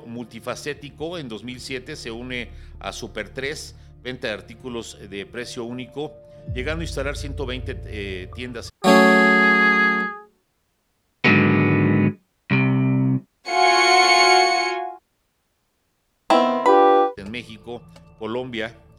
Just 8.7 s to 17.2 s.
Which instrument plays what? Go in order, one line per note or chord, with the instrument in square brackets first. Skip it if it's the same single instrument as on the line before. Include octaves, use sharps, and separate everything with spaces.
[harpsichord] F#3 A3 C#4 [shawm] G#4
[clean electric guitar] G#2 D3 D#3 F#3 G#3 B3
C2 C3
[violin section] F4 F#4 G#5 C#7
[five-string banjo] D#3 C4 E4 [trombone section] B3
[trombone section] D4 F4 G4 [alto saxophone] B4 [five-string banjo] B5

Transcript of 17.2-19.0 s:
en México, Colombia,